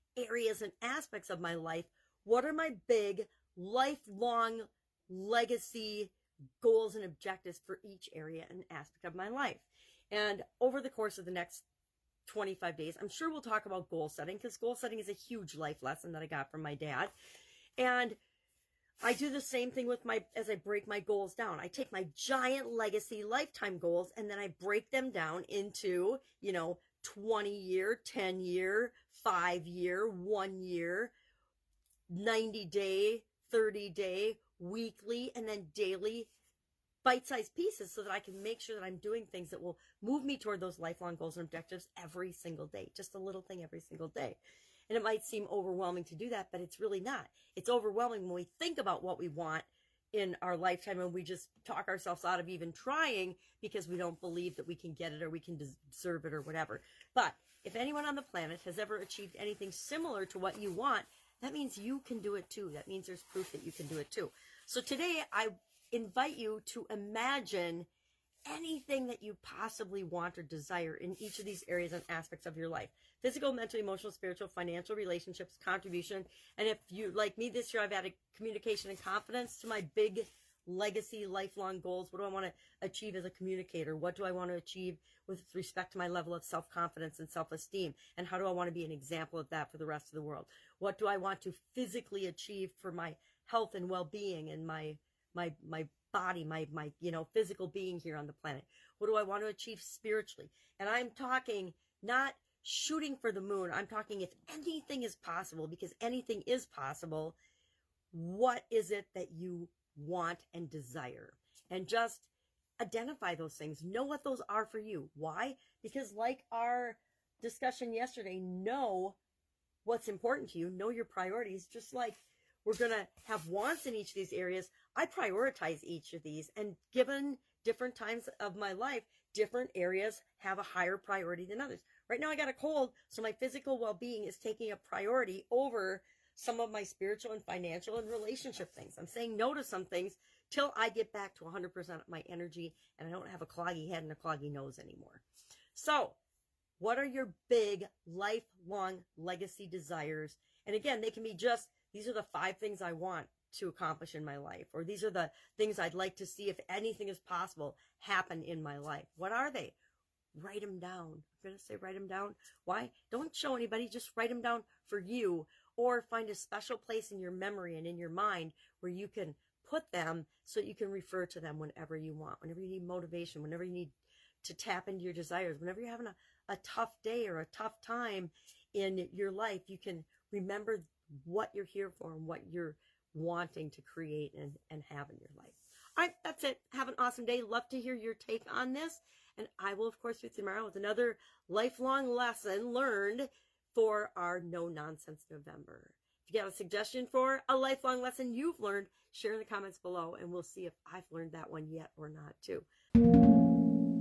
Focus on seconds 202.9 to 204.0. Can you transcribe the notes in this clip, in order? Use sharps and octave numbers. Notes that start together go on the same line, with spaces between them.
A#3
F3
C#4
A3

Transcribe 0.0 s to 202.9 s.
areas and aspects of my life what are my big lifelong legacy goals and objectives for each area and aspect of my life? And over the course of the next 25 days, I'm sure we'll talk about goal setting because goal setting is a huge life lesson that I got from my dad. And I do the same thing with my, as I break my goals down. I take my giant legacy lifetime goals and then I break them down into, you know, 20 year, 10 year, five year, one year, 90 day, 30 day, weekly, and then daily bite sized pieces so that I can make sure that I'm doing things that will move me toward those lifelong goals and objectives every single day. Just a little thing every single day. And it might seem overwhelming to do that, but it's really not. It's overwhelming when we think about what we want in our lifetime and we just talk ourselves out of even trying because we don't believe that we can get it or we can deserve it or whatever. But if anyone on the planet has ever achieved anything similar to what you want, that means you can do it too. That means there's proof that you can do it too. So today I invite you to imagine anything that you possibly want or desire in each of these areas and aspects of your life physical, mental, emotional, spiritual, financial, relationships, contribution. And if you, like me this year, I've added communication and confidence to my big legacy, lifelong goals? What do I want to achieve as a communicator? What do I want to achieve with respect to my level of self confidence and self esteem? And how do I want to be an example of that for the rest of the world? What do I want to physically achieve for my health and well being and my, my, my body, my, my, you know, physical being here on the planet? What do I want to achieve spiritually? And I'm talking not shooting for the moon. I'm talking if anything is possible, because anything is possible. What is it that you want, and desire. And just identify those things. Know what those are for you. Why? Because, like our discussion yesterday, know what's important to you, know your priorities, just like we're going to have wants in each of these areas. I prioritize each of these, and given different times of my life, different areas have a higher priority than others. Right now, I got a cold, so my physical well being is taking a priority over some of my spiritual and financial and relationship things. I'm saying no to some things till I get back to 100% of my energy and I don't have a cloggy head and a cloggy nose anymore. So, what are your big lifelong legacy desires? And again, they can be just these are the five things I want to accomplish in my life, or these are the things I'd like to see if anything is possible happen in my life. What are they? write them down. I'm going to say write them down. Why? Don't show anybody, just write them down for you or find a special place in your memory and in your mind where you can put them so you can refer to them whenever you want, whenever you need motivation, whenever you need to tap into your desires, whenever you're having a, a tough day or a tough time in your life, you can remember what you're here for and what you're wanting to create and, and have in your life. All right, that's it. Have an awesome day. Love to hear your take on this. And I will, of course, be tomorrow with another lifelong lesson learned for our No Nonsense November. If you have a suggestion for a lifelong lesson you've learned, share in the comments below and we'll see if I've learned that one yet or not, too.